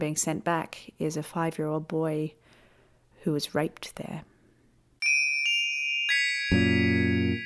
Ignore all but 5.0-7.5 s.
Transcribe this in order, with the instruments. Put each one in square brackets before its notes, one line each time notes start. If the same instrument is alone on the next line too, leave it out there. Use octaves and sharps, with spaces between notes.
[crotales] D7 D#7
F7
G#6 B6 C#7
[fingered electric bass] F#2 A#2